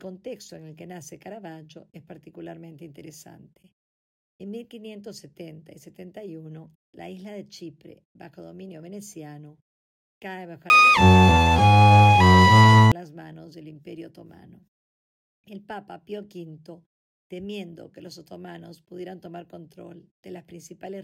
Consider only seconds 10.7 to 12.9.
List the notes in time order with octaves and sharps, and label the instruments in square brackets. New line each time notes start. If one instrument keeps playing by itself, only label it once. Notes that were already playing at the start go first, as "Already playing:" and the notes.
Already playing: [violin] D#6
[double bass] F#2 [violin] A5
[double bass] E2
[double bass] G#2 [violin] G#5
[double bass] F#2 [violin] B5
[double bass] A2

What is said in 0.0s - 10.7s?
contexto en el que nace Caravaggio es particularmente interesante. En 1570 y 71, la isla de Chipre, bajo dominio veneciano, cae bajo